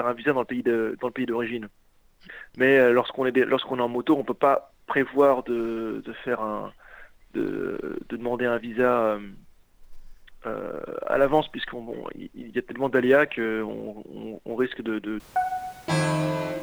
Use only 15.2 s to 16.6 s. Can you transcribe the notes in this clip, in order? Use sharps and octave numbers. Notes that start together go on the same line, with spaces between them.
F#5
F2 D#3 D#4 E4